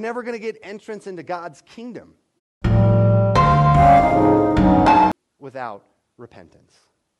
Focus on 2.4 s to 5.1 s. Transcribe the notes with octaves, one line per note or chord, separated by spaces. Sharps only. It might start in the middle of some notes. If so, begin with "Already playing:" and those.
A2 F3 G3
D2 C5 F5
G3 C4 C#4 G4 F5
A2 C#3 F3 D#4
G#2 F#3 B3 C#4 D4
A#3 A5